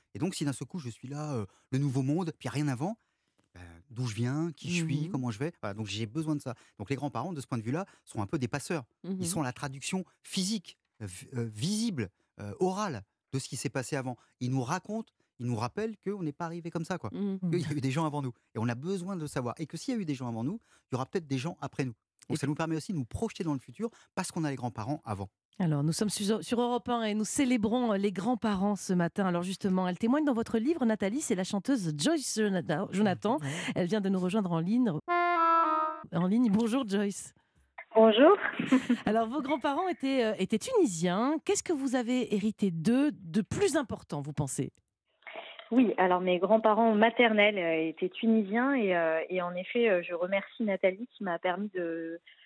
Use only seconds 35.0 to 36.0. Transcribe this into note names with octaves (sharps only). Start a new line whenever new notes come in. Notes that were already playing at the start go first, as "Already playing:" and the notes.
F4
E4
D#4